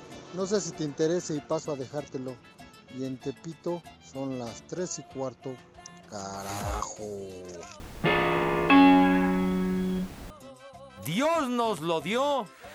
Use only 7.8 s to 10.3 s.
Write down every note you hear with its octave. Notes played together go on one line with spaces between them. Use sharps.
E3 F4 G#4
F#3 C#4 G#5